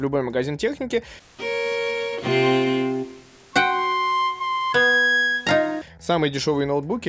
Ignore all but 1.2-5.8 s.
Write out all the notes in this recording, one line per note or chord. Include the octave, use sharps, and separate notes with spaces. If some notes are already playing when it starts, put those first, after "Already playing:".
A#4 C#5
C3 C4 F4
F#4 F#5 G5 C6
C6
B3 G#6
D#4 F4 A#5